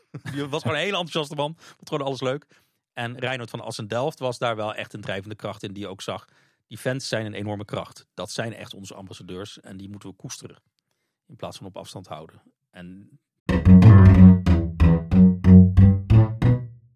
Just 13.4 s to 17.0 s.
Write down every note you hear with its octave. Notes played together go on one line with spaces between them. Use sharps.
E2
F#2
A2
G2
F#2
G2
F#2
E2
E2
F#2
F#2
G2
A2
B2